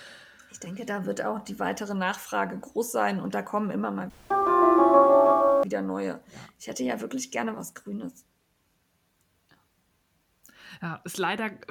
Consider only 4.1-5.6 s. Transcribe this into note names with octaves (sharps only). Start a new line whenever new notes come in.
G4
F4
E4
C#4
C#4
D4
C#4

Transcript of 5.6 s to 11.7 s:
wieder neue. Ich hätte ja wirklich gerne was Grünes. Ja, ist leider